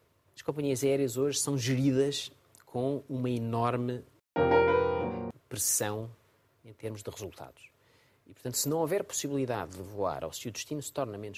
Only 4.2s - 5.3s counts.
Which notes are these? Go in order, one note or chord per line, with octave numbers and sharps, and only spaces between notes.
F2 C3 F3 A#4
A#4
B4
A#2 F#3